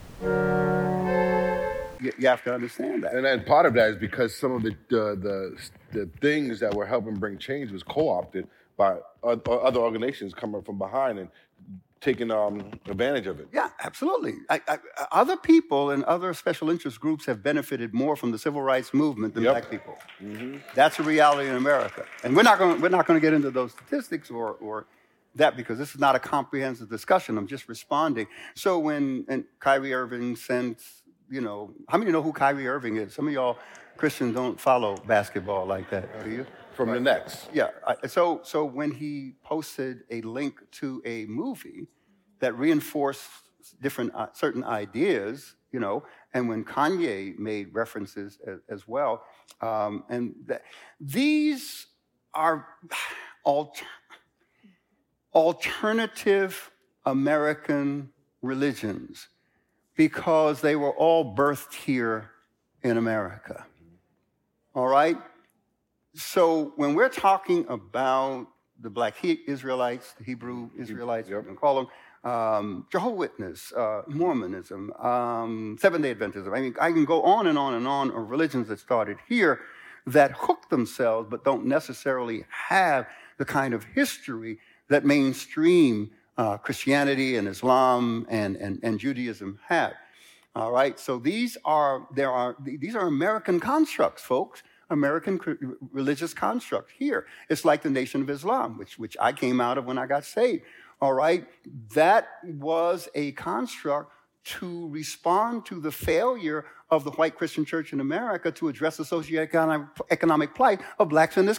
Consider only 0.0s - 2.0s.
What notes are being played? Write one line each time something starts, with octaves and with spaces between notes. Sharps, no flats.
D3 F#3 A#4
A4 C5 C#5